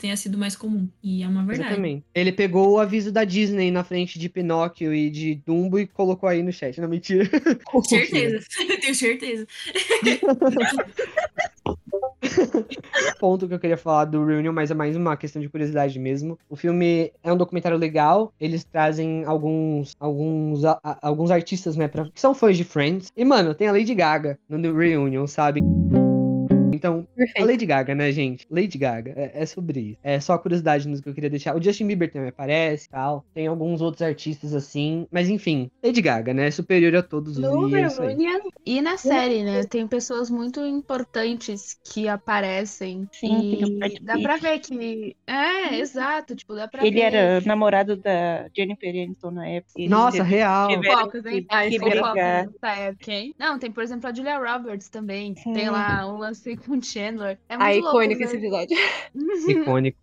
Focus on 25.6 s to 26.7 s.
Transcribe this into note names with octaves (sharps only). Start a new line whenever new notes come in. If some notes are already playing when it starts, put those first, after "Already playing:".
Already playing: F2 E3 G#3 C#4
C3 G3 C4
C3 G3 C#4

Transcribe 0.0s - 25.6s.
tenha sido mais comum. E é uma verdade. Exatamente. Ele pegou o aviso da Disney na frente de Pinóquio e de Dumbo e colocou aí no chat. Não, mentira. Certeza. Tenho certeza. ponto que eu queria falar do Reunion, mas é mais uma questão de curiosidade mesmo. O filme é um documentário legal, eles trazem alguns alguns, a- a- alguns artistas, né, pra, que são fãs de Friends. E, mano, tem a Lady Gaga no Reunion, sabe?